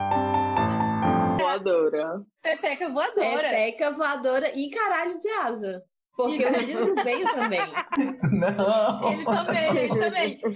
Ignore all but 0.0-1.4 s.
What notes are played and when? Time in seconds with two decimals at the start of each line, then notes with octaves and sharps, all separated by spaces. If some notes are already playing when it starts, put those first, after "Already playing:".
Already playing: G2 G5
0.11 G3 A5
0.15 C4
0.34 A5
0.57 A1 A5
0.80 A5
1.02 G2 F3 A3 C4 G5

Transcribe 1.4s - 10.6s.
voadora. Pepeca voadora. Pepeca voadora e caralho de asa. Porque o Gil veio também. Não. Ele também, ele também.